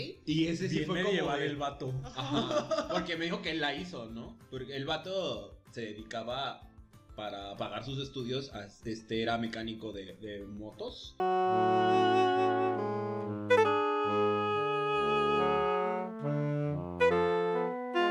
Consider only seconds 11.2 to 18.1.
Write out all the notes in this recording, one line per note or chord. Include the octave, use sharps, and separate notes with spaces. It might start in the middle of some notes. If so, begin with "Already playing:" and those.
Already playing: F#3 F#4
A2
C#4
A2
G#3
G#2
B4
A4
D4 G#4
G#2
D3
D2
F#3
A3
D3
F2
B4
F3 A4
B3
G#3 F4